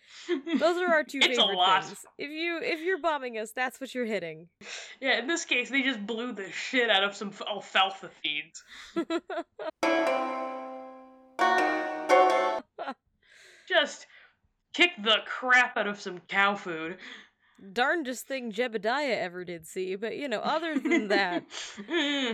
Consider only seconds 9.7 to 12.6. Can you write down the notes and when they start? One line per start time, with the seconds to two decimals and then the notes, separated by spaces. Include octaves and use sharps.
9.83 D3 C#4 E4
10.07 C4
11.39 A#3 F#4
11.58 D#3
12.09 A3 F#4 C5 C#5
12.30 A3